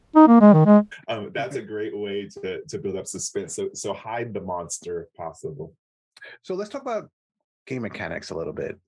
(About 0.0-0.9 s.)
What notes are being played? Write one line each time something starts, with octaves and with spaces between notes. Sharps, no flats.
D#4
A#3
G#3
D#3
G#3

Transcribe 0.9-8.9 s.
Um, that's a great way to to build up suspense. So so hide the monster if possible. So let's talk about game mechanics a little bit.